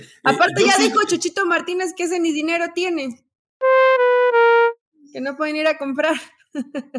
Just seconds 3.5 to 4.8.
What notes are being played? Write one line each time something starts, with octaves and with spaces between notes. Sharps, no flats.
C5
B4
A#4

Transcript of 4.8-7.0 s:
que no pueden ir a comprar.